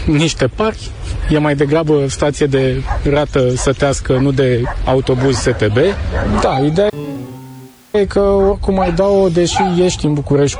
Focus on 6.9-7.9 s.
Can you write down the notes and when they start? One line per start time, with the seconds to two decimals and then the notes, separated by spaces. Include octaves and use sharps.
6.93 D3
7.04 C#4
7.15 B2
7.26 C3